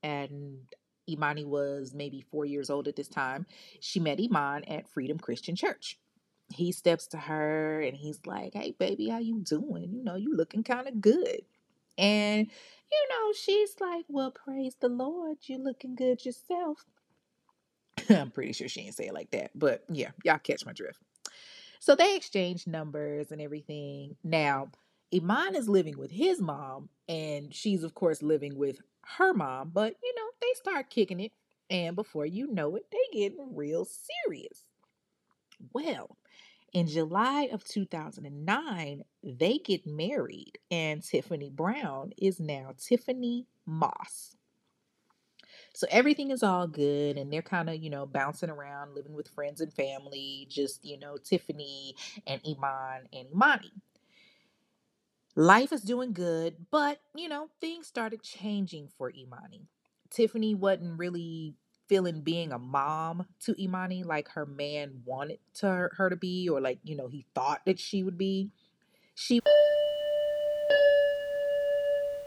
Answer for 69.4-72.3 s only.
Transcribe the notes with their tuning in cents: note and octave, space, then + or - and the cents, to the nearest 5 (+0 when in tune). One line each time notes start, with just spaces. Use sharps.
D5 +10
D5 -40